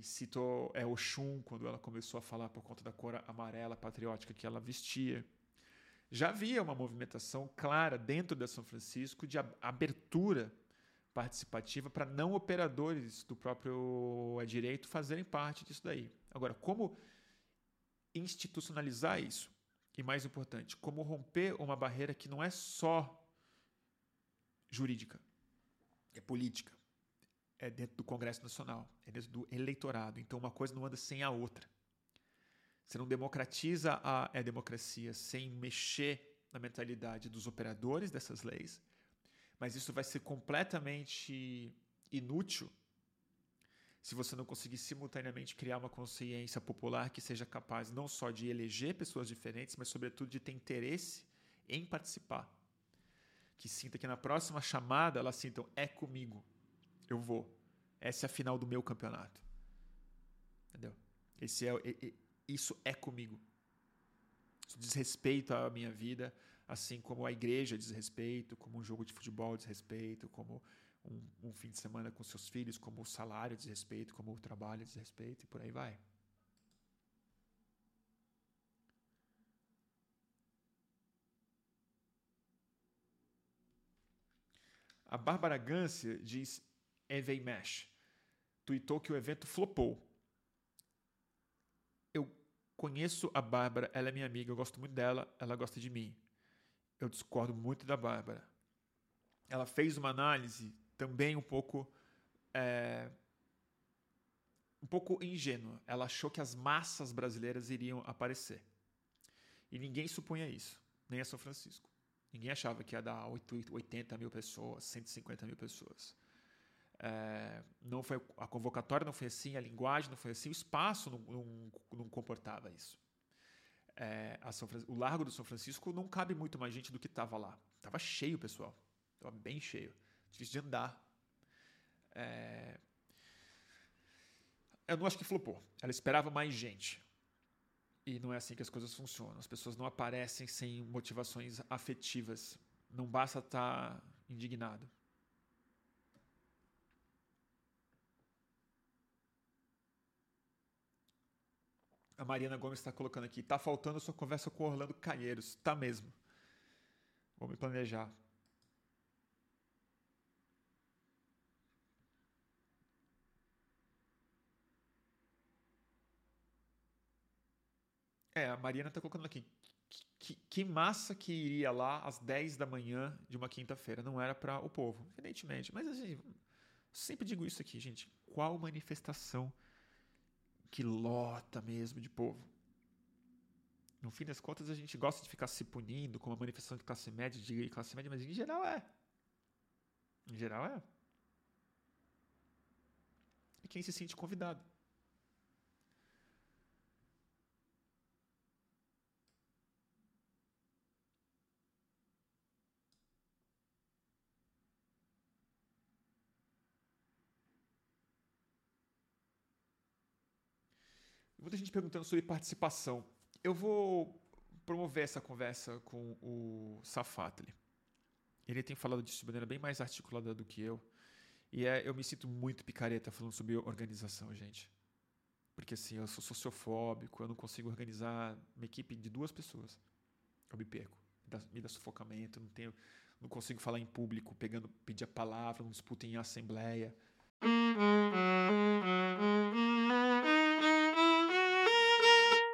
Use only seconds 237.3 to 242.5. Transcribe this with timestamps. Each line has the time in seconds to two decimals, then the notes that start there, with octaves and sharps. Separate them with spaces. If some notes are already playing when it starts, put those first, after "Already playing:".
237.43 A#3
237.78 G#3
238.14 F#3
238.49 G#3
238.85 F#3
239.19 G#3
239.55 A#3
239.89 B3
240.25 D#4
240.60 D#4
240.96 E4
241.31 F#4
241.66 A#4
242.02 A#4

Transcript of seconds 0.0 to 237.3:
citou é Oxum quando ela começou a falar por conta da cor amarela patriótica que ela vestia. Já havia uma movimentação clara dentro da São Francisco de abertura participativa para não operadores do próprio direito fazerem parte disso daí. Agora, como institucionalizar isso? E mais importante, como romper uma barreira que não é só jurídica, é política, é dentro do Congresso Nacional, é dentro do eleitorado. Então, uma coisa não anda sem a outra. Você não democratiza a, a democracia sem mexer na mentalidade dos operadores dessas leis mas isso vai ser completamente inútil se você não conseguir simultaneamente criar uma consciência popular que seja capaz não só de eleger pessoas diferentes, mas sobretudo de ter interesse em participar. Que sinta que na próxima chamada elas sintam é comigo, eu vou. Essa é a final do meu campeonato. Entendeu? Esse é, isso é comigo. Isso diz respeito à minha vida, assim como a igreja diz respeito, como um jogo de futebol diz respeito, como um, um, fim de semana com seus filhos, como o salário diz respeito, como o trabalho diz respeito e por aí vai. A Bárbara Gância diz Evey Mesh. Tweetou que o evento flopou. Eu conheço a Bárbara, ela é minha amiga, eu gosto muito dela, ela gosta de mim eu discordo muito da Bárbara. Ela fez uma análise também um pouco é, um pouco ingênua. Ela achou que as massas brasileiras iriam aparecer. E ninguém supunha isso, nem a São Francisco. Ninguém achava que ia dar 80 mil pessoas, 150 mil pessoas. É, não foi a convocatória não foi assim, a linguagem não foi assim, o espaço não, não, não comportava isso. É, o Largo do São Francisco não cabe muito mais gente do que estava lá. Tava cheio, pessoal. Tava bem cheio. Difícil de andar. É... Eu não acho que flopou. Ela esperava mais gente. E não é assim que as coisas funcionam. As pessoas não aparecem sem motivações afetivas. Não basta estar tá indignado. A Mariana Gomes está colocando aqui. Tá faltando sua conversa com o Orlando Calheiros. Tá mesmo. Vou me planejar. É, a Mariana está colocando aqui. Que, que, massa que iria lá às 10 da manhã de uma quinta-feira. Não era para o povo, evidentemente. Mas assim, sempre digo isso aqui, gente. Qual manifestação que lota mesmo de povo? No fim das contas, a gente gosta de ficar se punindo com uma manifestação de classe média, de classe média, mas em geral é. Em geral é. E quem se sente convidado. Muita gente perguntando sobre participação. Eu vou promover essa conversa com o Safatli. Ele tem falado disso de maneira bem mais articulada do que eu. E é, eu me sinto muito picareta falando sobre organização, gente. Porque assim, eu sou sociofóbico, eu não consigo organizar uma equipe de duas pessoas. Eu me perco. Me dá, me dá sufocamento, não tenho, não consigo falar em público, pegando, pedir a palavra, não disputo em assembleia.